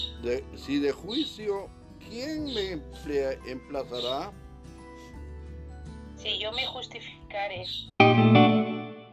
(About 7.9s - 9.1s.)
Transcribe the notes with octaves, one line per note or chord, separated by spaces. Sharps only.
A#2 D#4 G4
A3
D4 F#4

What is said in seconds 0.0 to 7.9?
de, si de juicio, ¿quién me emplea- emplazará? Si yo me justificare,